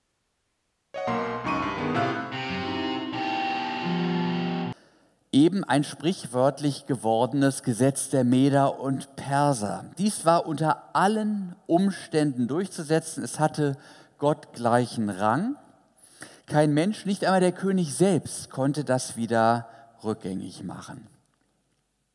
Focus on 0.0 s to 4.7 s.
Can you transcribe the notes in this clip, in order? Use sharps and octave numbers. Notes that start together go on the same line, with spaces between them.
C#5 D#5 F#5
B1 B2 A#3 A#4 C6
C#2 F#2 D#4 C#6 D6 D#7
G2
D#3 B3 D4 G#4
A2 C3 E4 F5 E6 F#6
C3
F#2
D#4 E4 F#4
B2 G4
F3 G3 F4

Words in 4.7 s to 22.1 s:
eben ein sprichwörtlich gewordenes Gesetz der Meder und Perser. Dies war unter allen Umständen durchzusetzen. Es hatte gottgleichen Rang. Kein Mensch, nicht einmal der König selbst, konnte das wieder rückgängig machen.